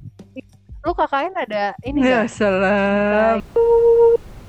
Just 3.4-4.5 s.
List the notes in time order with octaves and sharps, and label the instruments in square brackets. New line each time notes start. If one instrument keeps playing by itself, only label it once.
[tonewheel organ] A#4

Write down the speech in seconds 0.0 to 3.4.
Lu KKN ada ini Ya enggak? salam.